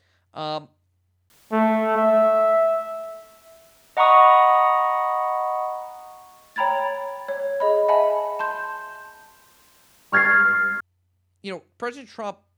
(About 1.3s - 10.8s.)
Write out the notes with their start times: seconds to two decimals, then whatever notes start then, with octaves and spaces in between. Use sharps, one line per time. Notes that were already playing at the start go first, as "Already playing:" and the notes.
1.52 A3
1.97 E5
3.97 D#5 F#5 A#5 B5 C#6 D#6
6.56 C#5 G5 A#5 B5 G#6 A6
7.28 C#5
7.60 G#4 D#5 B5
7.88 D#5 E5 F#5 G#5 A5 B5
8.39 A5 C6 G6
10.12 C#6 F6 G#6 A6 C7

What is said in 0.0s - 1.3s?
Um,